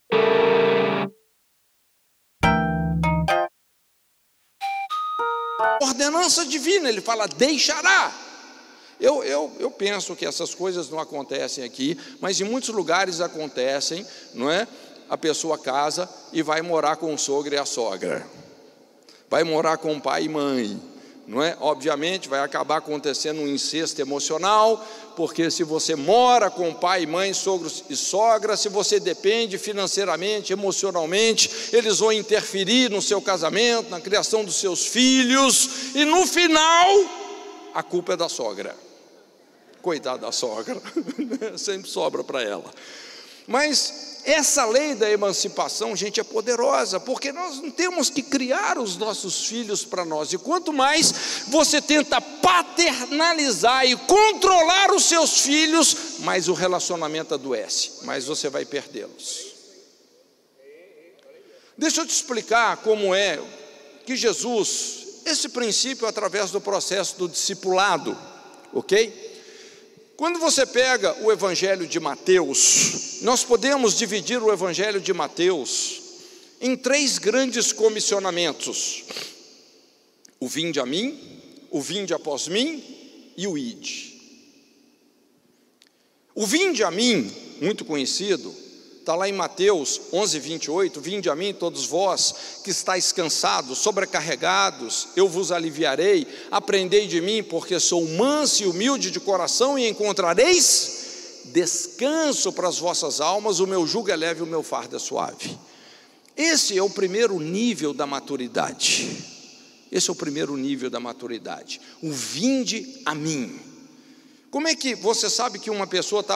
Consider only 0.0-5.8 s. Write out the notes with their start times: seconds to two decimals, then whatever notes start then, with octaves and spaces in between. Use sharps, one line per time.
0.13 C#3 G3 A3 A4 A#4
2.43 D2 E3 A#4 E5 G5
3.03 D#4
3.28 F3 D#5 G5
4.61 G5
4.90 D#6
5.19 A#4
5.59 A3 F#5